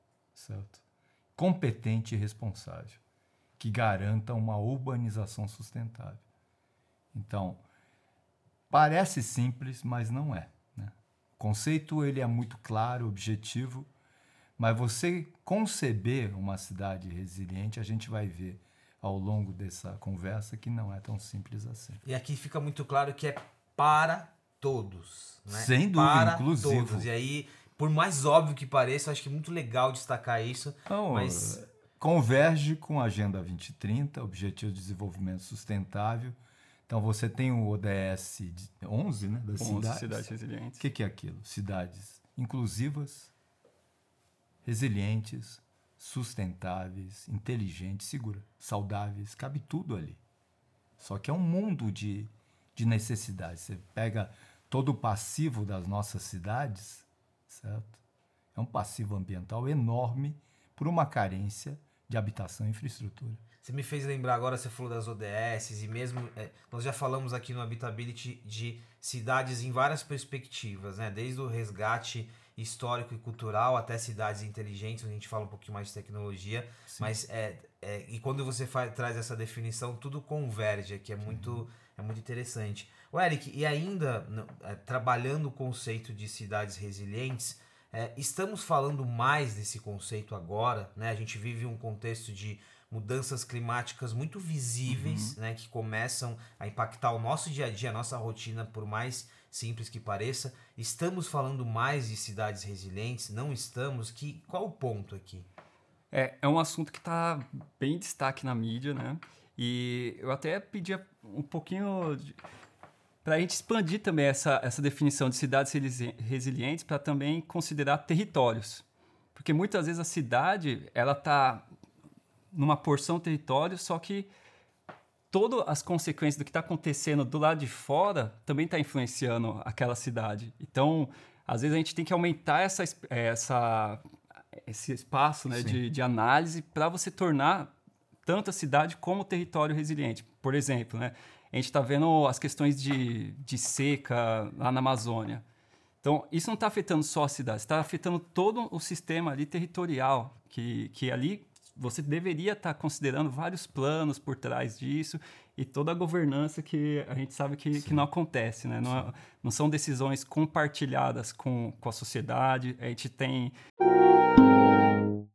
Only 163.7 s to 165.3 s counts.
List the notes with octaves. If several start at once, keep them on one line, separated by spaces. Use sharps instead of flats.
B1 F4 F#4 A#4 G5
G#2 C4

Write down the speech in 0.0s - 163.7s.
certo? competente e responsável, que garanta uma urbanização sustentável. Então, parece simples, mas não é. Né? O conceito ele é muito claro, objetivo, mas você conceber uma cidade resiliente, a gente vai ver ao longo dessa conversa que não é tão simples assim. E aqui fica muito claro que é para todos. Né? Sem dúvida, para inclusivo. todos. E aí, por mais óbvio que pareça, eu acho que é muito legal destacar isso. Então, mas converge com a Agenda 2030, Objetivo de Desenvolvimento Sustentável. Então você tem o ODS de 11, né, das 11 cidades. cidades resilientes. O que, que é aquilo? Cidades inclusivas, resilientes, sustentáveis, inteligentes, seguras, saudáveis, cabe tudo ali. Só que é um mundo de, de necessidades. Você pega todo o passivo das nossas cidades, certo? É um passivo ambiental enorme por uma carência de habitação e infraestrutura. Você me fez lembrar agora, você falou das ODS e mesmo. é, nós já falamos aqui no Habitability de cidades em várias perspectivas, né? Desde o resgate histórico e cultural até cidades inteligentes, onde a gente fala um pouquinho mais de tecnologia. Mas é, é- E quando você faz, traz essa definição, tudo converge aqui, é muito, é muito interessante. O Eric, e ainda no- é, trabalhando o conceito de cidades resilientes, é, estamos falando mais desse conceito agora, né? A gente vive um contexto de mudanças climáticas muito visíveis, né? Que começam a impactar o nosso dia a dia, a nossa rotina, por mais simples que pareça. Estamos falando mais de cidades resilientes? Não estamos? Que, qual o ponto aqui? É, é um assunto que está bem em destaque na mídia, né? E eu até pedia um pouquinho de para a gente expandir também essa, essa definição de cidades resilientes para também considerar territórios. Porque muitas vezes a cidade ela está numa porção território, só que todas as consequências do que está acontecendo do lado de fora também está influenciando aquela cidade. Então, às vezes a gente tem que aumentar essa, essa, esse espaço né, de, de análise para você tornar tanto a cidade como o território resiliente. Por exemplo, né, a gente está vendo as questões de, de seca lá na Amazônia. Então, isso não está afetando só a cidade, está afetando todo o sistema ali territorial, que, que ali você deveria estar tá considerando vários planos por trás disso e toda a governança que a gente sabe que, que não acontece, né? Não, é, não, são decisões compartilhadas com, com a sociedade, a gente tem